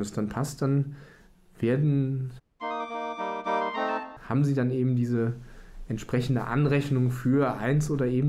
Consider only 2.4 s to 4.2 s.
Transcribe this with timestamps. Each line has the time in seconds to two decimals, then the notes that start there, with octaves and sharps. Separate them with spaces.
2.61 A#3 D#4 C6
2.70 D#6
2.80 D6
2.89 A#3 D#4
3.17 G3 A#3 D#4
3.45 G3 A#3 D#4 D6
3.61 C6
3.74 A3 C4 D#4 A#5
3.88 A5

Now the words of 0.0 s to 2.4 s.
es dann passt, dann werden,